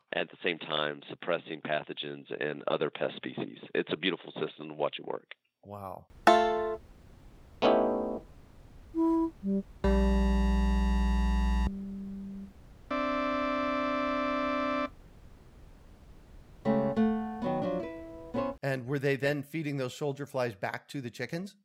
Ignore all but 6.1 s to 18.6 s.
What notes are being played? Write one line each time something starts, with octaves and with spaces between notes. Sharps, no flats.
A3 F4 A4
A3 B3 C#4 D#4 E4 G4
E4
G3
A#1 G3
C4 D4 D5 E5
C#3 G#3 A3 G4
A3 F5 F#5
D#3 F#3 B3
F3 F#3 D4
E4 B4
B3 C#4 E4 A#4 C5 C#5